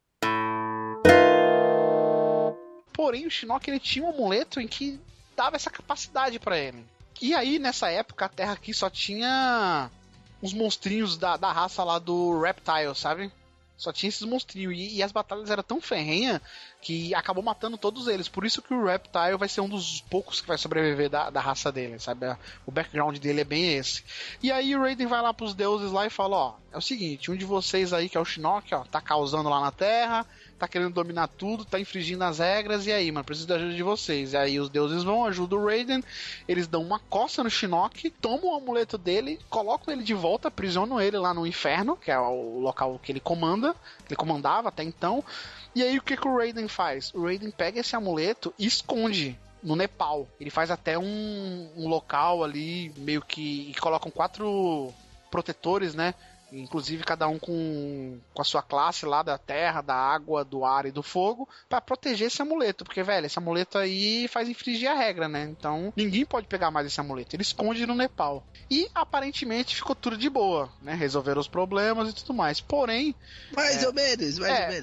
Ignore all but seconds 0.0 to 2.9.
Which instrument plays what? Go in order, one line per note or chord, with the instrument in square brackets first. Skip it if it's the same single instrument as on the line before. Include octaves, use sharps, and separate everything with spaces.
[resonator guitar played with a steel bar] A2
[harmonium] D#3 A3 [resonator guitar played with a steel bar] D#4 F4 [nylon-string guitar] B4 E5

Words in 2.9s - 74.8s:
Porém, o Shinnok, ele tinha um amuleto em que dava essa capacidade pra ele. E aí, nessa época, a Terra aqui só tinha uns monstrinhos da, da raça lá do Reptile, sabe? Só tinha esses monstrinhos. E, e as batalhas eram tão ferrenhas que acabou matando todos eles. Por isso que o Reptile vai ser um dos poucos que vai sobreviver da, da raça dele, sabe? O background dele é bem esse. E aí o Raiden vai lá pros deuses lá e fala: Ó, é o seguinte, um de vocês aí, que é o Shinnok, ó, tá causando lá na Terra, tá querendo dominar tudo, tá infringindo as regras, e aí, mano, preciso da ajuda de vocês. E aí os deuses vão, ajudam o Raiden, eles dão uma coça no Shinnok, tomam o amuleto dele, colocam ele de volta, aprisionam ele lá no inferno, que é o local que ele comanda, que ele comandava até então. E aí o que, que o Raiden faz? O Raiden pega esse amuleto e esconde no Nepal. Ele faz até um, um local ali, meio que. E colocam quatro protetores, né? Inclusive cada um com, com a sua classe lá da terra, da água, do ar e do fogo, pra proteger esse amuleto. Porque, velho, esse amuleto aí faz infringir a regra, né? Então ninguém pode pegar mais esse amuleto. Ele esconde no Nepal. E aparentemente ficou tudo de boa, né? Resolveram os problemas e tudo mais. Porém, Mais ou menos, mais é, ou menos.